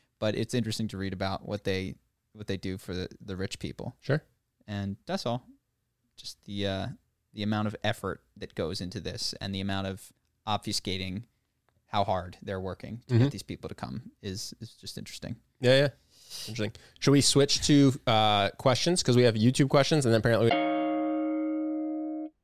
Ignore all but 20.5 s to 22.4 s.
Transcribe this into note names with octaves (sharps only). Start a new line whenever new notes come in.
D#4 C#5 F5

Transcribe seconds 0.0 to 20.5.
But it's interesting to read about what they what they do for the, the rich people Sure. and that's all. Just the uh, the amount of effort that goes into this and the amount of obfuscating how hard they're working to get these people to come is is just interesting. Yeah, yeah. Interesting. Should we switch to uh, questions because we have YouTube questions and then apparently we